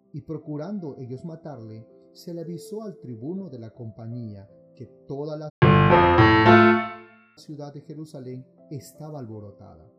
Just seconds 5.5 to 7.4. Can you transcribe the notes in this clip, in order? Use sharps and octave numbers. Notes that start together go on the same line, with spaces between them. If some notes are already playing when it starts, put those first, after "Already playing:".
G1
F2 F3 C4
A2
A3 F4 A4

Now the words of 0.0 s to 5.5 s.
Y procurando ellos matarle, se le avisó al tribuno de la compañía que toda la